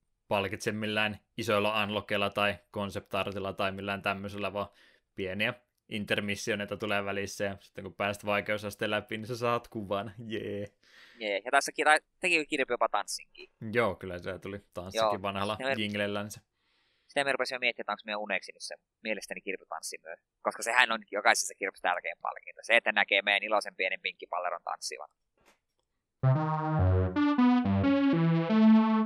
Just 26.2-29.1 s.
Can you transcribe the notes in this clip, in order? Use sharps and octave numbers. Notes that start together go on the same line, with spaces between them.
C3
D#3
F#2
D4
B3
G2
C#4
E3
A3